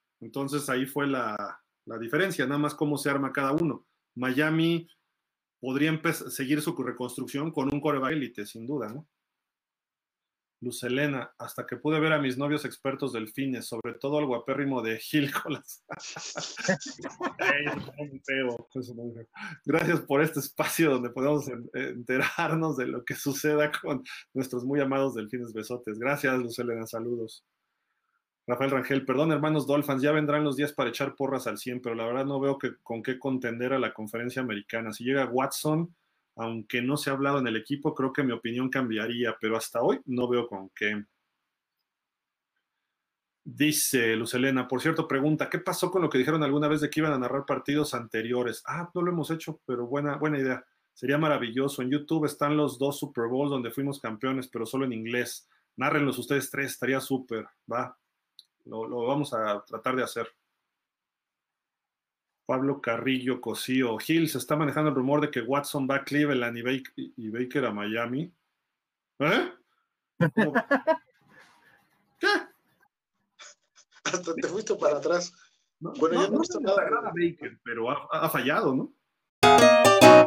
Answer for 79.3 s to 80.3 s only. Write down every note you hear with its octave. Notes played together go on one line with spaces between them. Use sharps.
E2 G#4 F5 F#5
A#3 D#5
G4 D5
B2 F#3 C4 C#4 D#4